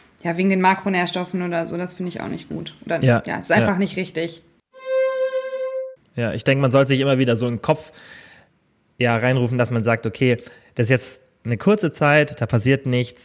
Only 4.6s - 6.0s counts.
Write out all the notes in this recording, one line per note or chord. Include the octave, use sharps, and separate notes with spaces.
C5